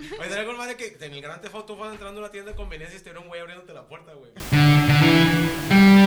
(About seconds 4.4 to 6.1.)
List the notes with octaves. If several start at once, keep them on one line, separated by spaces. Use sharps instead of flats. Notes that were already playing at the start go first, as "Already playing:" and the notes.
D3
D3
E3
G3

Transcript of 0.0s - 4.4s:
Oye, sería algo más de que en el Gran Foto vas entrando a una tienda de conveniencia y estuviera un güey abriéndote la puerta, güey.